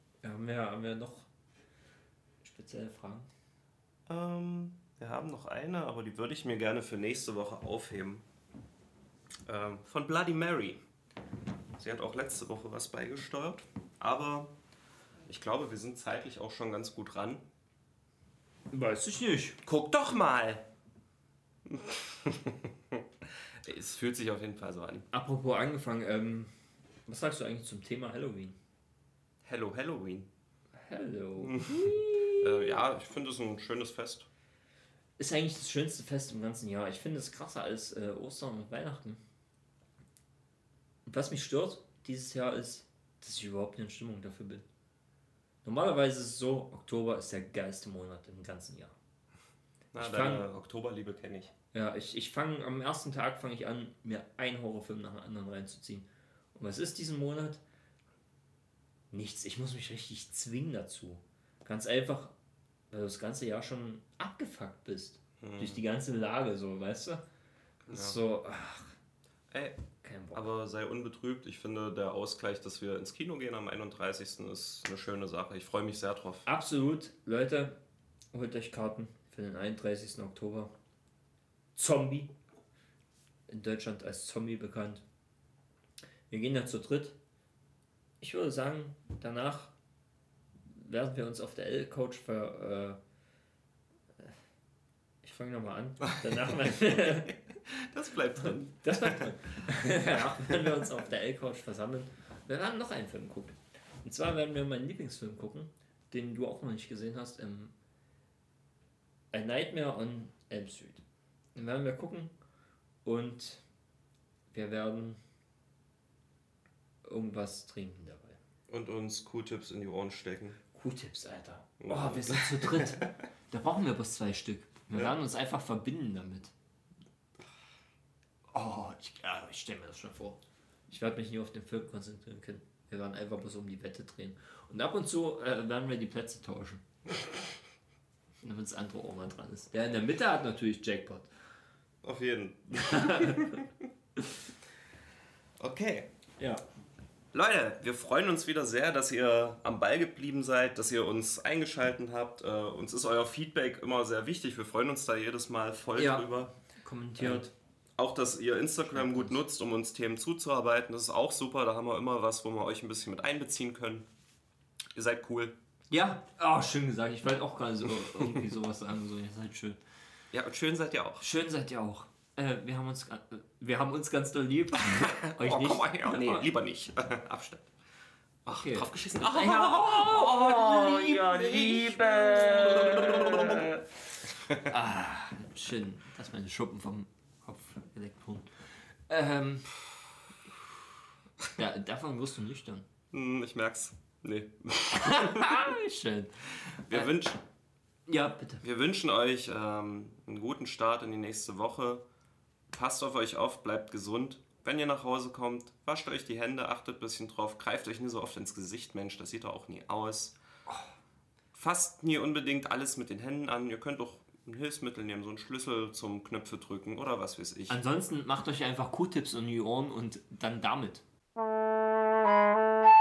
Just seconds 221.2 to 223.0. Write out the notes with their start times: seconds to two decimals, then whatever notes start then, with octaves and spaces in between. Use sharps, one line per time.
221.38 A3
222.25 G#3 B5
222.54 A3
222.84 A5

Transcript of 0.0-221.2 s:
Haben wir, haben wir noch spezielle Fragen? Ähm, wir haben noch eine, aber die würde ich mir gerne für nächste Woche aufheben. Ähm, von Bloody Mary. Sie hat auch letzte Woche was beigesteuert, aber ich glaube, wir sind zeitlich auch schon ganz gut ran. Weiß ich nicht. Guck doch mal! es fühlt sich auf jeden Fall so an. Apropos angefangen, ähm, was sagst du eigentlich zum Thema Halloween? Hello Halloween. Hello. Äh, ja, ich finde es ein schönes Fest. Ist eigentlich das schönste Fest im ganzen Jahr. Ich finde es krasser als äh, Ostern und Weihnachten. Und was mich stört dieses Jahr ist, dass ich überhaupt nicht in Stimmung dafür bin. Normalerweise ist es so, Oktober ist der geilste Monat im ganzen Jahr. Na, Ich deine fang- Oktoberliebe kenne ich. Ja, ich, ich fange am ersten Tag fange ich an, mir einen Horrorfilm nach dem anderen reinzuziehen. Und was ist diesen Monat? Nichts. Ich muss mich richtig zwingen dazu. Ganz einfach, weil du das ganze Jahr schon abgefuckt bist. Durch die ganze Lage, so, weißt du? Ist so, ach, Ey, kein Bock. aber sei unbetrübt. Ich finde, der Ausgleich, dass wir ins Kino gehen am 31. ist eine schöne Sache. Ich freue mich sehr drauf. Absolut, Leute, holt euch Karten für den 31. Oktober. Zombie. In Deutschland als Zombie bekannt. Wir gehen ja zu dritt. Ich würde sagen, danach werden wir uns auf der L-Coach ver. Ich fange nochmal an. Danach Das bleibt drin. das bleibt drin. Danach werden wir uns auf der L-Couch versammeln. Wir werden noch einen Film gucken. Und zwar werden wir meinen Lieblingsfilm gucken, den du auch noch nicht gesehen hast, ähm, A Nightmare on Elm Street. Den werden wir gucken und wir werden irgendwas trinken dabei. Und uns Q-Tips in die Ohren stecken. Q-Tips, Alter. Oh, wir sind zu dritt. Da brauchen wir bloß zwei Stück. Wir Ja. werden uns einfach verbinden damit. Oh, ich, ich stelle mir das schon vor. Ich werde mich nie auf den Film konzentrieren können. Wir werden einfach bloß um die Wette drehen. Und ab und zu äh, werden wir die Plätze tauschen. Damit das andere mal dran ist. Der in der Mitte hat natürlich Jackpot. Auf jeden. okay. Ja. Leute, wir freuen uns wieder sehr, dass ihr am Ball geblieben seid, dass ihr uns eingeschaltet habt. Äh, uns ist euer Feedback immer sehr wichtig. Wir freuen uns da jedes Mal voll Ja. drüber. Kommentiert. Auch, dass ihr Instagram gut nutzt, um uns Themen zuzuarbeiten. Das ist auch super. Da haben wir immer was, wo wir euch ein bisschen mit einbeziehen können. Ihr seid cool. Ja, oh, schön gesagt. Ich wollte auch gerade so irgendwie sowas sagen. So, ihr seid schön. Ja, und schön seid ihr auch. Schön seid ihr auch. Äh, wir, haben uns, ga- wir haben uns ganz doll lieb. Euch Oh, nicht? komm mal her. Nee, lieber nicht. Abstand. Ach, Okay. drauf geschissen. Oh, ja, Liebe. ah, schön, dass meine Schuppen vom Kopf geleckt wurden. Ähm, da, davon wirst du nüchtern. Hm, ich merk's. Nee. Schön. Wir, wünsch, Ja, bitte. wir wünschen euch ähm, einen guten Start in die nächste Woche. Passt auf euch auf, bleibt gesund. Wenn ihr nach Hause kommt, wascht euch die Hände, achtet ein bisschen drauf, greift euch nie so oft ins Gesicht, Mensch, das sieht doch auch nie aus. Fasst nie unbedingt alles mit den Händen an. Ihr könnt auch ein Hilfsmittel nehmen, so einen Schlüssel zum Knöpfe drücken oder was weiß ich. Ansonsten macht euch einfach Q-Tips in die Ohren und dann damit.